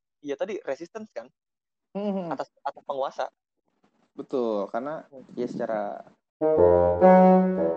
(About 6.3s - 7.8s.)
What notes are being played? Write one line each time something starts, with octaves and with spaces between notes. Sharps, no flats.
D#3
F2
F#3
E2